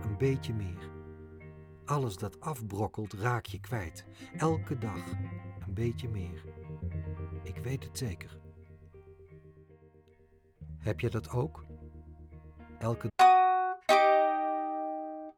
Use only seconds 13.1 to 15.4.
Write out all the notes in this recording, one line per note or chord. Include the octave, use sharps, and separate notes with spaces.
F#4 D#6
D#4 G4 D#5 D6